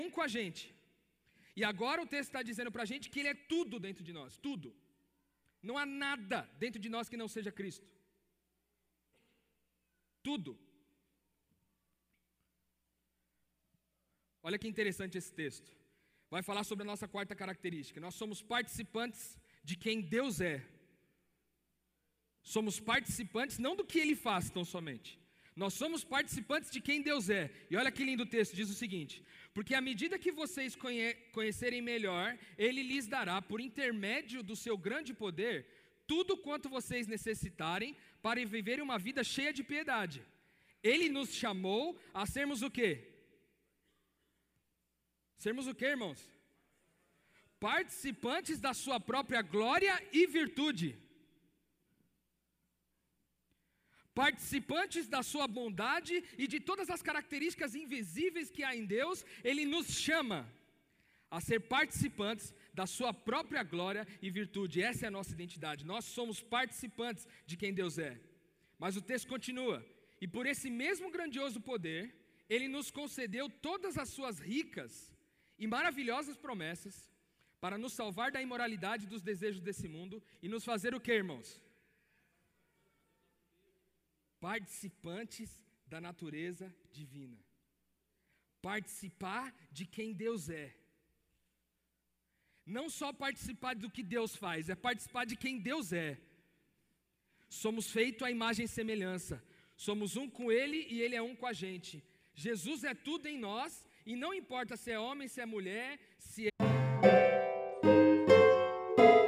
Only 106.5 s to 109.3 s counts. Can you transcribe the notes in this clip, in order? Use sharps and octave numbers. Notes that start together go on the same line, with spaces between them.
C3 A3
G4 B4 C5 D5 E5 F#5
D#4 G#4 C5
F#4 A4 C5
G#4 A4 B4 E5 F5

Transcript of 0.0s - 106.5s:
um com a gente. E agora o texto está dizendo para a gente que Ele é tudo dentro de nós, tudo. Não há nada dentro de nós que não seja Cristo. Tudo. Olha que interessante esse texto. Vai falar sobre a nossa quarta característica. Nós somos participantes de quem Deus é. Somos participantes não do que Ele faz tão somente. Nós somos participantes de quem Deus é. E olha que lindo o texto, diz o seguinte: Porque à medida que vocês conhe conhecerem melhor, Ele lhes dará, por intermédio do seu grande poder, tudo quanto vocês necessitarem para viverem uma vida cheia de piedade. Ele nos chamou a sermos o quê? Sermos o quê, irmãos? Participantes da sua própria glória e virtude. Participantes da sua bondade e de todas as características invisíveis que há em Deus, Ele nos chama a ser participantes da sua própria glória e virtude. Essa é a nossa identidade. Nós somos participantes de quem Deus é. Mas o texto continua: e por esse mesmo grandioso poder, Ele nos concedeu todas as suas ricas e maravilhosas promessas para nos salvar da imoralidade dos desejos desse mundo e nos fazer o que, irmãos? Participantes da natureza divina. Participar de quem Deus é. Não só participar do que Deus faz, é participar de quem Deus é. Somos feitos à imagem e semelhança. Somos um com Ele e Ele é um com a gente. Jesus é tudo em nós e não importa se é homem, se é mulher, se